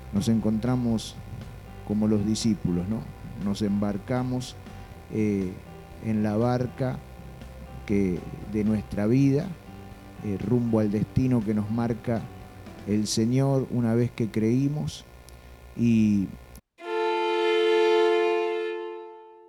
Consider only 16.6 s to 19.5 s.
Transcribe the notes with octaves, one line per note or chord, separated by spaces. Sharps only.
F4 A4